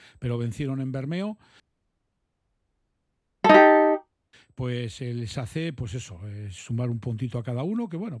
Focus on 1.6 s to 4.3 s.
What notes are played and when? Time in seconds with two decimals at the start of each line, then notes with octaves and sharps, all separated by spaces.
3.44 A4
3.49 D#4
3.54 G4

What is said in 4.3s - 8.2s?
pues eh, les hace, pues eso, eh, sumar un puntito a cada uno, que bueno,